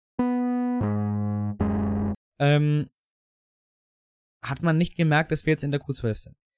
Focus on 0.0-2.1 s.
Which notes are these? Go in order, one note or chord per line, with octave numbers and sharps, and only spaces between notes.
B3
G#2 G#3
D1 F#2 G#3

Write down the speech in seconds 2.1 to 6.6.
ähm, hat man nicht gemerkt, dass wir jetzt in der Q12 sind.